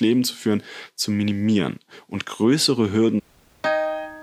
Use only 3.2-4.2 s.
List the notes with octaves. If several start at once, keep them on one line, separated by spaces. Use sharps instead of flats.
D#4 D#5 G5 G#6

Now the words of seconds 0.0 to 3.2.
Leben zu führen, zu minimieren und größere Hürden